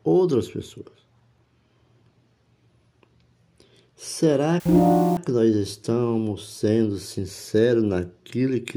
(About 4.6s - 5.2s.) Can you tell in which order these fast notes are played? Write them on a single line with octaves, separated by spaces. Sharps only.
F3 D#4 F4 D4 F#4